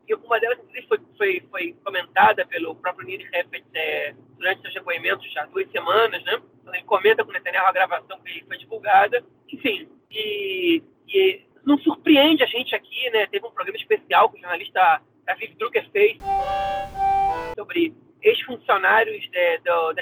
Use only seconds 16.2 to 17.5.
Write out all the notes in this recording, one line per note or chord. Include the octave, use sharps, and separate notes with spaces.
G4
C#5 D5 G5
G4 G5
E4 A4 B4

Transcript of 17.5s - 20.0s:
sobre ex-funcionários é, da